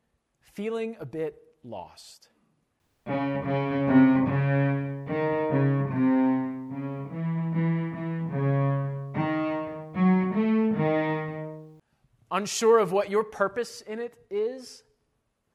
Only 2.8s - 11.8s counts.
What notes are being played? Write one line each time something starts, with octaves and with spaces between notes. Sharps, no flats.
C#3
C#3
C3
C#3
D#3
C#3
C3
C#3
E3
E3
E3
C#3
D#3
F#3
A3
D#3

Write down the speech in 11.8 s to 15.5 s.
unsure of what your purpose in it is,